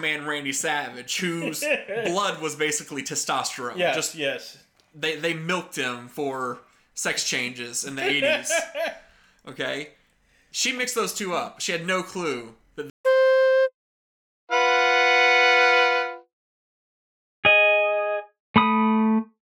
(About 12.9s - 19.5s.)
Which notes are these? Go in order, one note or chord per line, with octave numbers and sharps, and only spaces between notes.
C5
F4 B4 F#5
G#4 D#5
A3 B5 D#6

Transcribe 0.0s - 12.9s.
Man Randy Savage, whose blood was basically testosterone. Yes. Just yes. they they milked him for sex changes in the 80s. Okay? She mixed those two up. She had no clue that